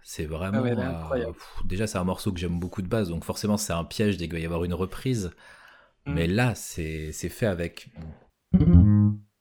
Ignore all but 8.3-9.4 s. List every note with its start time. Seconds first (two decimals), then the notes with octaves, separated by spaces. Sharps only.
8.54 F#3
8.60 D3
8.67 F3
8.73 F2
8.80 G#2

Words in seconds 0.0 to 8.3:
C'est vraiment. Euh, déjà, c'est un morceau que j'aime beaucoup de base, donc forcément, c'est un piège dès qu'il va y avoir une reprise. Mm. Mais là, c'est fait avec une